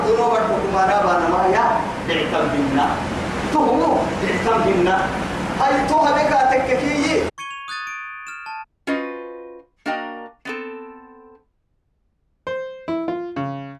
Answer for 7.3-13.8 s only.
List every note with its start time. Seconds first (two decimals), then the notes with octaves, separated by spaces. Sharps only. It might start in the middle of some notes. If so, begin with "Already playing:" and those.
7.38 C#6 G#6 C#7 D#7 G7
7.51 F7
7.68 D#6 F#6 G#6 A6 D#7
7.87 D7
8.27 F6 E7
8.46 A5
8.87 C#4 F4 F#4 B4 C5 D#5
9.86 A#3 D4 F#4 A#4 D#5 G5
10.45 B3 C4 A4
12.47 C5
12.88 E4
13.08 F4
13.36 C#3